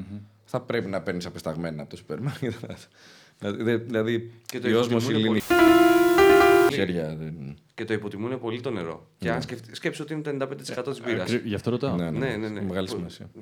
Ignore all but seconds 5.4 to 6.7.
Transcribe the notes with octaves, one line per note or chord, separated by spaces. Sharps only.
F4
E4
F4
G4
F4
G4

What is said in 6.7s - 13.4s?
χέρια. δεν- Και το υποτιμούν πολύ το νερό. Και αν σκεφτεί σκέψου ότι είναι το 95% της μπύρας. Ακρι- Γι' αυτό ρωτάω. Ναι, ναι, Ναι, ναι, ναι. Μεγάλη Που- σημασία.